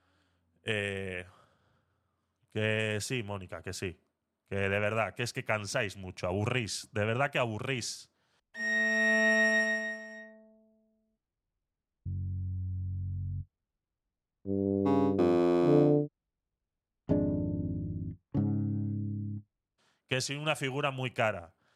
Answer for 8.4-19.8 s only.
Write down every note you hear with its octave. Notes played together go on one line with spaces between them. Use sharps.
A3 A#6
F#1
G2
C#3
F2
D3
G#1 F2 G#3 D4
G#2 C#3